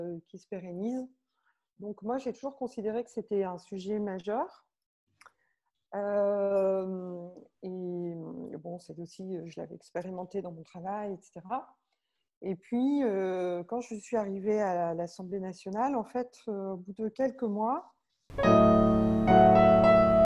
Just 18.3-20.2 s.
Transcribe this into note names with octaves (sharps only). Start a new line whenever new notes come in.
C#5
A2 F#3 A3 D#5
A2 F#3 A3 F#5
E5
E5